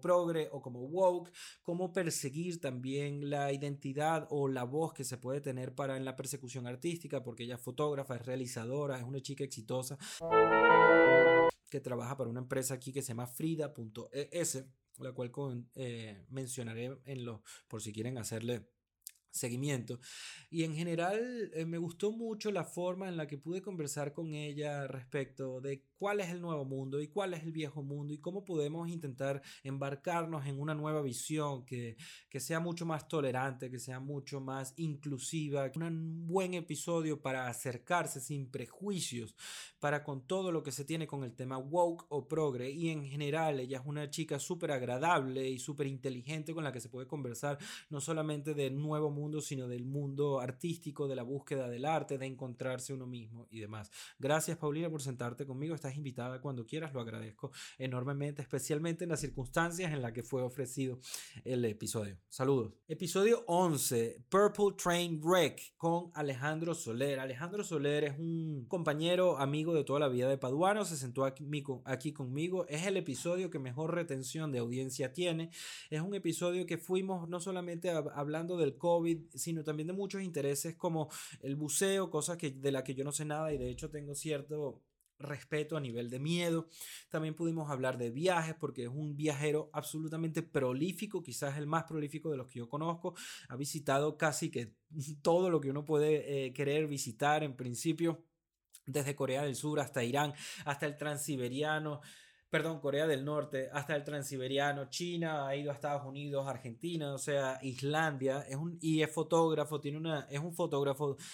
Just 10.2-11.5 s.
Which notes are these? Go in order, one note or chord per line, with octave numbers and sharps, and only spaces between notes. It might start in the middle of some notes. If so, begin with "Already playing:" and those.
Already playing: E3
A2 A4
A2 A#4
A#4
E3 B4
E3
C3
E3